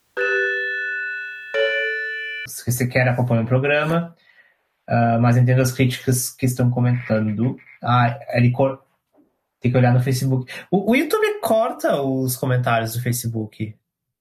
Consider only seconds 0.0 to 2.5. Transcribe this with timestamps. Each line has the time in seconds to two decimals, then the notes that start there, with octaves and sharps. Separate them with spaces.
0.17 G4 B4 F#6 A6 E7
1.54 A4 C#5 A6 D7 F#7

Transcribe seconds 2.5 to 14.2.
que sequer acompanham o programa, uh, mas entendo as críticas que estão comentando. Ah, ele cor... tem que olhar no Facebook. O, o YouTube corta os comentários do Facebook.